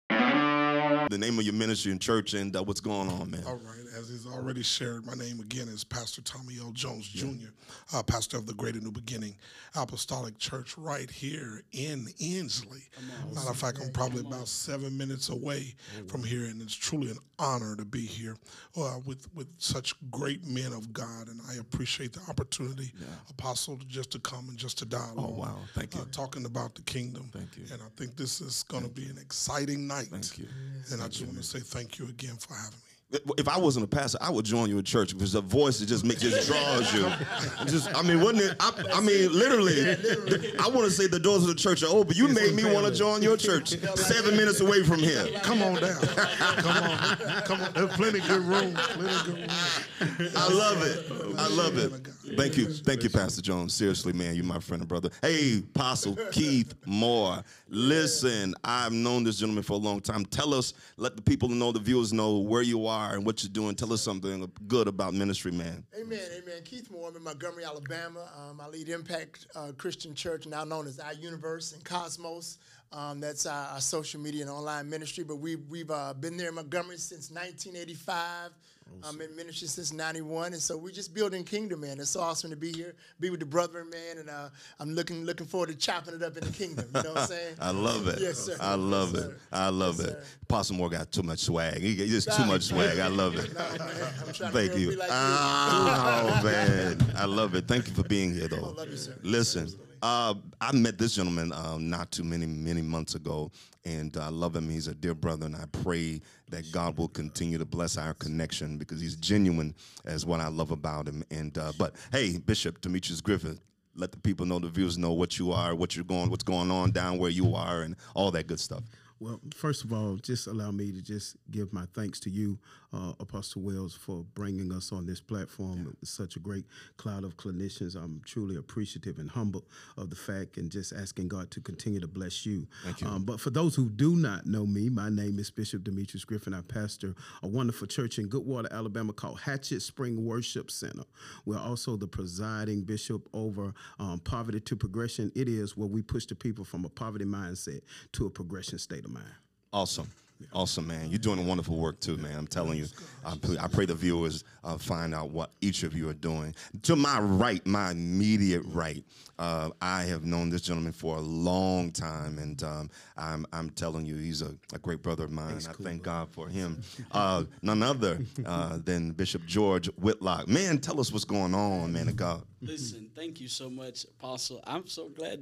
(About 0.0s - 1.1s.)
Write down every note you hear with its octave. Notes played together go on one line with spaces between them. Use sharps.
A2
B2
C#3
D3